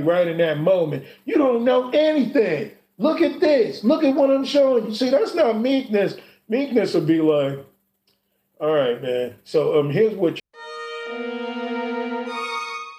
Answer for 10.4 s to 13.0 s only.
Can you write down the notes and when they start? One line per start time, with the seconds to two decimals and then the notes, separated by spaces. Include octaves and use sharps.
10.56 A#4 D#5
11.06 A#3 B3
12.28 C#6 D#6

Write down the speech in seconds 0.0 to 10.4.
right in that moment. You don't know anything. Look at this. Look at what I'm showing you. See, that's not meekness. Meekness would be like, all right, man. So um, here's what